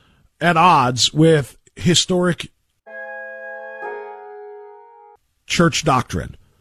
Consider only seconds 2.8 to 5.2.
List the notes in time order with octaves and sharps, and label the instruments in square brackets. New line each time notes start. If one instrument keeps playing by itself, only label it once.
[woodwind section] A3 C5 G#5
[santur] G#4 A#4 F#5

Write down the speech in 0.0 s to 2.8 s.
at odds with historic